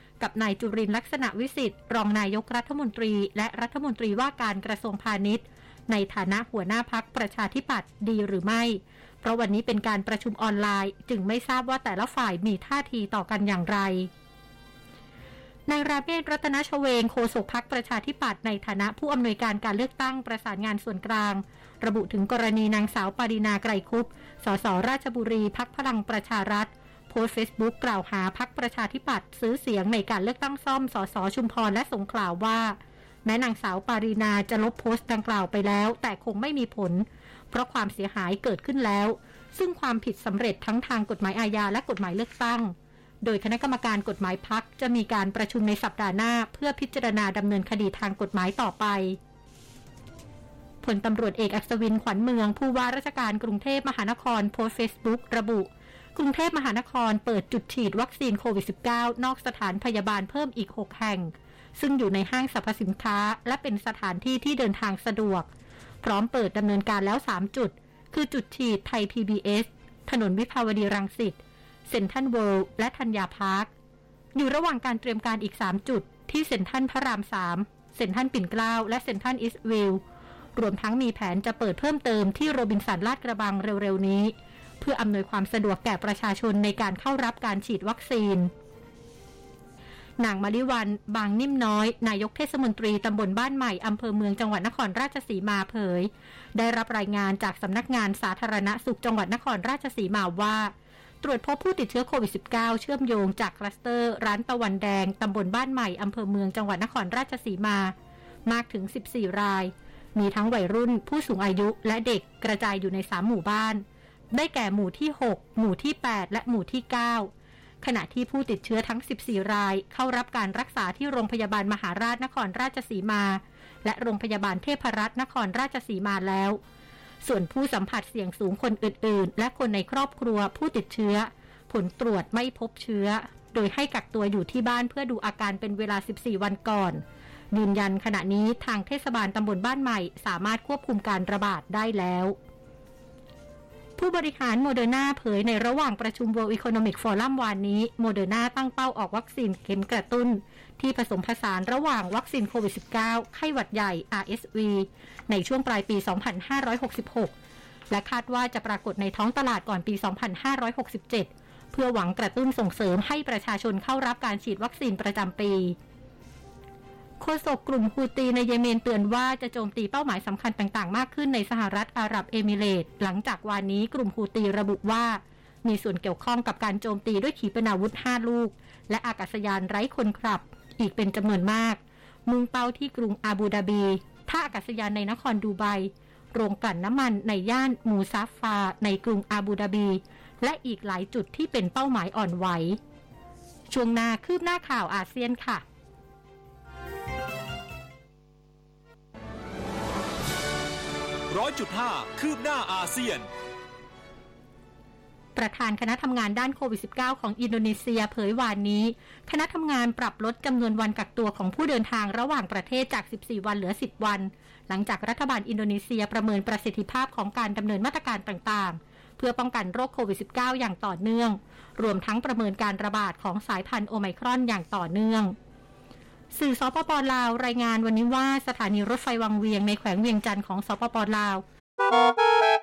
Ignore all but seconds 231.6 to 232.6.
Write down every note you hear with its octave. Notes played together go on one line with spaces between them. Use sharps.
G4 B4
B3 A#4 F5 C#6 F6
A4 A#4 G#5
A4 E5 G5 G#5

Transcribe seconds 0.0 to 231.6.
กับนายจุรินลักษณะวิสิทธิ์รองนายกรัฐมนตรี และรัฐมนตรีว่าการกระทรวงพาณิชย์ในฐานะหัวหน้าพักประชาธิปัตย์ดีหรือไม่เพราะวันนี้เป็นการประชุมออนไลน์ จึงไม่ทราบว่าแต่ละฝ่ายมีท่าทีต่อกันอย่างไรนายราเมศรัตนชเวงโฆษกพักประชาธิปัตย์ในฐานะผู้อำนวยการการเลือกตั้งประสานงานส่วนกลางระบุถึงกรณีนางสาวปารินาไกรคุปสสราชบุรีพักพลังประชารัฐโพสเฟซบุ๊กกล่าวหาพักประชาธิปัตย์ซื้อเสียงในการเลือกตั้งซ่อมสสชุมพรและสงขลาว่าแม้นางสาวปารินาจะลบโพสต์ดังกล่าวไปแล้ว แต่คงไม่มีผลเพราะความเสียหายเกิดขึ้นแล้วซึ่งความผิดสำเร็จทั้งทางกฎหมายอาญาและกฎหมายเลือกตั้งโดยคณะกรรมการกฎหมายพักจะมีการประชุมในสัปดาห์หน้า เพื่อพิจารณาดำเนินคดีทางกฎหมายต่อไปผลตำรวจเอกอัศวินขวัญเมือง ผู้ว่าราชการกรุงเทพมหานครโพสเฟซบุ๊กระบุ กรุงเทพมหานครเปิดจุดฉีดวัคซีนโควิด -19 นอกสถานพยาบาลเพิ่มอีก 6 แห่ง ซึ่งอยู่ในห้างสรรพสินค้า และเป็นสถานที่ที่เดินทางสะดวก พร้อมเปิดดำเนินการแล้ว 3 จุด คือจุดฉีดไทย PBS ถนนวิภาวดีรังสิตเซ็นทรัลเวิลด์และธัญญาพาร์ค อยู่ระหว่างการเตรียมการอีก 3 จุด ที่เซ็นทรัลพระราม 3 เซ็นทรัลปิ่นเกล้า และเซ็นทรัลอีสต์วิลล์ รวมทั้งมีแผนจะเปิดเพิ่มเติมที่โรบินสันลาดกระบังเร็วๆนี้เพื่ออำนวยความสะดวกแก่ประชาชนในการเข้ารับการฉีดวัคซีนนางมาริวัน บางนิ่มน้อย นายกเทศมนตรีตำบลบ้านใหม่ อำเภอเมืองจังหวัดนครราชสีมาเผยได้รับรายงานจากสำนักงานสาธารณสุขจังหวัดนครราชสีมาว่า ตรวจพบผู้ติดเชื้อโควิด -19 เชื่อมโยงจากคลัสเตอร์ ร้านตะวันแดงตำบลบ้านใหม่อำเภอเมืองจังหวัดนครราชสีมา มากถึง 14 ราย มีทั้งวัยรุ่น ผู้สูงอายุและเด็กกระจายอยู่ใน 3 หมู่บ้าน ได้แก่หมู่ที่ 6 หมู่ที่ 8 และหมู่ที่ 9 ขณะที่ผู้ติดเชื้อทั้ง 14 ราย เข้ารับการรักษาที่โรงพยาบาลมหาราชนครราชสีมา และโรงพยาบาลเทพรัตน์นครราชสีมาแล้วส่วนผู้สัมผัสเสี่ยงสูงคนอื่น ๆ และคนในครอบครัวผู้ติดเชื้อผลตรวจไม่พบเชื้อ โดยให้กักตัวอยู่ที่บ้านเพื่อดูอาการเป็นเวลา 14 วันก่อน ยืนยันขณะนี้ทางเทศบาลตำบลบ้านใหม่ สามารถควบคุมการระบาดได้แล้ว ผู้บริหารโมเดอร์นาเผยในระหว่างประชุม World Economic Forum วันนี้โมเดอร์นาตั้งเป้าออกวัคซีนเข็มกระตุ้น ที่ผสมผสานระหว่างวัคซีนโควิด -19 ไข้หวัดใหญ่ RSV ในช่วงปลายปี 2566 และคาดว่าจะปรากฏในท้องตลาดก่อนปี 2567 เพื่อหวังกระตุ้นส่งเสริมให้ประชาชนเข้ารับการฉีดวัคซีนประจำปี โฆษกกลุ่มฮูตีในเยเมนเตือนว่าจะโจมตีเป้าหมายสำคัญต่างๆ มากขึ้นในสหรัฐอาหรับเอมิเรต หลังจากวานนี้กลุ่มฮูตีระบุว่า มีส่วนเกี่ยวข้องกับการโจมตีด้วยขีปนาวุธ 5 ลูก และอากาศยานไร้คนขับอีกเป็นจำนวนมากมุ่งเป้าที่กรุงอาบูดาบีท่าอากาศยานในนครดูไบโรงกลั่นน้ำมันในย่านมูซาฟา ในกรุงอาบูดาบีและอีกหลายจุดที่เป็นเป้าหมายอ่อนไหวช่วงหน้าคืบหน้าข่าวอาเซียนค่ะ้อยจุดห้าคืบหน้าอาเซียน ประธานคณะทำงานด้านโควิด -19 ของอินโดนีเซียเผยวานนี้ คณะทำงานปรับลดจำนวนวันกักตัวของผู้เดินทางระหว่างประเทศจาก 14 วันเหลือ 10 วัน หลังจากรัฐบาลอินโดนีเซียประเมินประสิทธิภาพของการดำเนินมาตรการต่างๆเพื่อป้องกันโรคโควิด -19 อย่างต่อเนื่อง รวมทั้งประเมินการระบาดของสายพันธุ์โอไมครอนอย่างต่อเนื่องสื่อสปปลาวรายงานวันนี้ว่าสถานีรถไฟวังเวียงในแขวงเวียงจันทน์ของสปปลาว